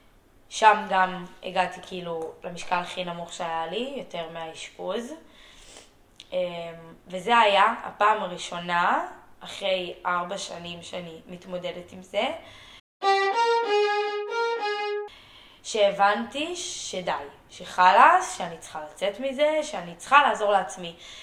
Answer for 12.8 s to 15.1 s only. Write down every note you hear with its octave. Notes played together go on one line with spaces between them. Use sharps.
G4
A#4
G#4
A#4
G#4